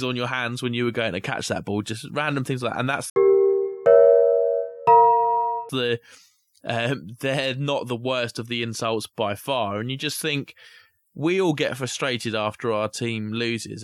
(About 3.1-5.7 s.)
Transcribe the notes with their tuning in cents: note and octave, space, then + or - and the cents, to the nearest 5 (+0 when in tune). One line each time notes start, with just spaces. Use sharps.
G4 +0 A#4 +0
A#4 +30 C#5 +0 E5 +0
A#4 -30 F5 +0 A#5 +30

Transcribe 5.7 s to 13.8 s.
the, um, they're not the worst of the insults by far. And you just think, we all get frustrated after our team loses